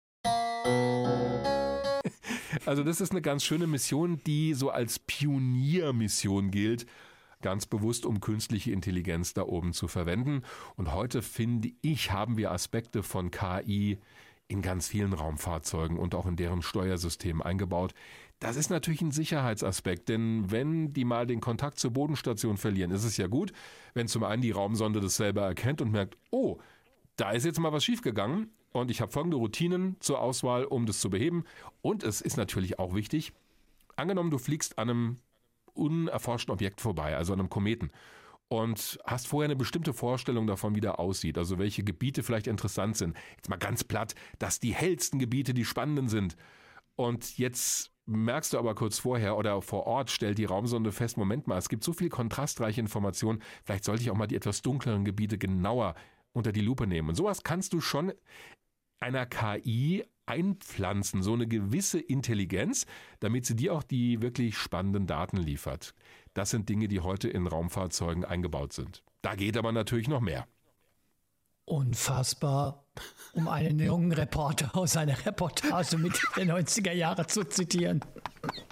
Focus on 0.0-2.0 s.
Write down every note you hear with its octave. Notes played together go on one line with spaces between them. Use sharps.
A#3 B5
B2 B5
C#2
C#4
C#4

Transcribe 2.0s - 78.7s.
also das ist eine ganz schöne Mission, die so als Pioniermission gilt, ganz bewusst um künstliche Intelligenz da oben zu verwenden. Und heute finde ich, haben wir Aspekte von KI in ganz vielen Raumfahrzeugen und auch in deren Steuersystemen eingebaut. Das ist natürlich ein Sicherheitsaspekt, denn wenn die mal den Kontakt zur Bodenstation verlieren, ist es ja gut, wenn zum einen die Raumsonde das selber erkennt und merkt, oh, da ist jetzt mal was schiefgegangen und ich habe folgende Routinen zur Auswahl, um das zu beheben. Und es ist natürlich auch wichtig, angenommen, du fliegst an einem unerforschten Objekt vorbei, also an einem Kometen und hast vorher eine bestimmte Vorstellung davon, wie der aussieht, also welche Gebiete vielleicht interessant sind. Jetzt mal ganz platt, dass die hellsten Gebiete die spannenden sind. Und jetzt merkst du aber kurz vorher oder vor Ort stellt die Raumsonde fest, Moment mal, es gibt so viel kontrastreiche Informationen, vielleicht sollte ich auch mal die etwas dunkleren Gebiete genauer unter die Lupe nehmen. Und sowas kannst du schon einer KI einpflanzen, so eine gewisse Intelligenz, damit sie dir auch die wirklich spannenden Daten liefert. Das sind Dinge, die heute in Raumfahrzeugen eingebaut sind. Da geht aber natürlich noch mehr. Unfassbar, um einen jungen Reporter aus einer Reportage Mitte der 90er Jahre zu zitieren.